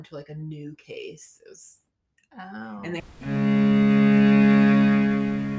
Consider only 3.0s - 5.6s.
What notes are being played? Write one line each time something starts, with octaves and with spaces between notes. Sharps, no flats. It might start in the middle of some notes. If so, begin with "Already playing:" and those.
C#3 G#3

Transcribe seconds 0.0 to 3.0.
into like a new case. It was Oh. and they